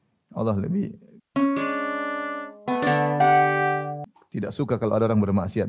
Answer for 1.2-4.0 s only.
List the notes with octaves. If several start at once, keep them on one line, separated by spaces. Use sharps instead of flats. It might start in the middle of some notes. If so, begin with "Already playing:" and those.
C#4
G#3 D4
A3 B3
D3 D4
G4 F#5